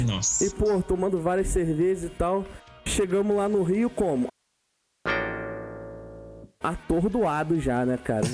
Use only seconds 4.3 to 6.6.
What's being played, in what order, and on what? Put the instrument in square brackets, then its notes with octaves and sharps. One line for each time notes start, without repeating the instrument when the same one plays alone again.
[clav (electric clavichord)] A1 F3 A#3 D4 F#4 G5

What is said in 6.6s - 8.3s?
Atordoado já, né, cara?